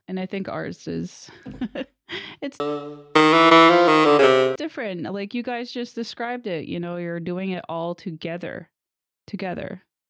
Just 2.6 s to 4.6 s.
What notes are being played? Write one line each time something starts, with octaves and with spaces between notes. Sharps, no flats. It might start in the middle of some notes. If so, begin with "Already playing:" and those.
Already playing: D3
D#3
E3
E3
F3
D#3
D3
C#3
C3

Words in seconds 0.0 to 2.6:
And I think ours is, it's